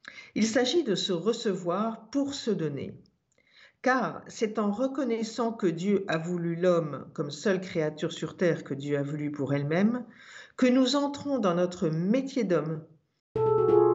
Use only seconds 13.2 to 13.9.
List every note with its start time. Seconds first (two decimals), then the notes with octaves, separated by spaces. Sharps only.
13.35 B2 A4
13.46 G#4
13.58 F#4
13.68 F4 G#4